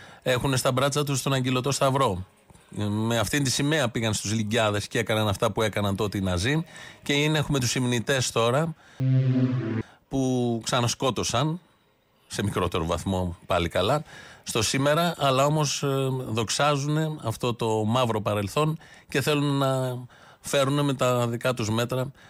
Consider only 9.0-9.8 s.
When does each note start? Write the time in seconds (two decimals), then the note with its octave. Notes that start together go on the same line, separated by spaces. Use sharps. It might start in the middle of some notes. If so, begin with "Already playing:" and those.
Already playing: C3
9.14 B2
9.42 A2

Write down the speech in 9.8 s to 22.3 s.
που ξανασκότωσαν σε μικρότερο βαθμό πάλι καλά στο σήμερα αλλά όμως ε, δοξάζουν αυτό το μαύρο παρελθόν και θέλουν να φέρουν με τα δικά τους μέτρα